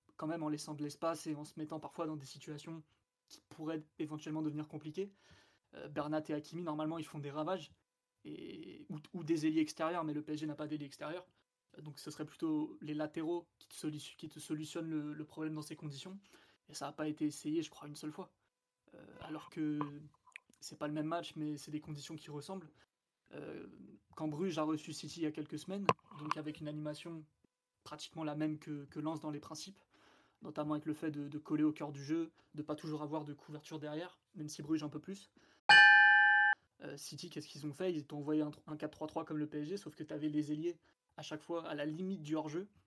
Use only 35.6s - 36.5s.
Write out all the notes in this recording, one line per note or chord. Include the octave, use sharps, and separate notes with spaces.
G#5 G6 A6 F#7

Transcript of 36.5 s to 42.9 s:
Euh, City, qu'est-ce qu'ils ont fait? Ils t'ont envoyé un, un 4-3-3 comme le PSG, sauf que tu avais les ailiers à chaque fois à la limite du hors-jeu,